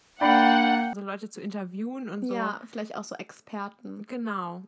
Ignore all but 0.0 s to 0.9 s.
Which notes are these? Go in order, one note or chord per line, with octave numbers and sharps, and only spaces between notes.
A#3 D4 D5 F#5 G5 B5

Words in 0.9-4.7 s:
so Leute zu interviewen und so. Mhm. Ja, vielleicht auch so Experten. Genau.